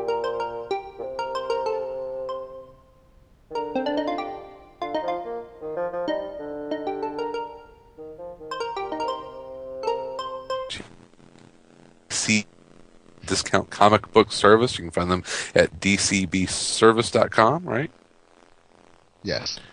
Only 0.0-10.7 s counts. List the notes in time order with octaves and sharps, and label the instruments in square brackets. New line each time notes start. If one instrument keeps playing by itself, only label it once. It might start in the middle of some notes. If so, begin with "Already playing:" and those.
Already playing: [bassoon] A#2 [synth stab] G4
[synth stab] A#4
C5
A#4
G4
[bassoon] A#2
C3
[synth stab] A#4
C5
A#4
A4
C5
[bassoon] D#3
[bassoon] D3 [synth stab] A#4
[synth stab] C4
D4
D#4
F4
G4
[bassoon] D3 [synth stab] F4
[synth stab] D#4
[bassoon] F3
[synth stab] F4
[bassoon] A#3
D#3
F3
F3
[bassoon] G3 [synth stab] D#4
[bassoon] D3
[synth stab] D#4
G4
A4
A#4
A#4
[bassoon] D#3
F3
D#3
[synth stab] C5
A#4
[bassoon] A#2 [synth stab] G4
[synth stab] D#4
A#4
[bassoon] C3 [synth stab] C5
[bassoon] C3
[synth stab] A4
A#4
C5
C5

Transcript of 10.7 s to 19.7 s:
to you. See discount comic book service. You can find them at dcbservice.com, right? Yes.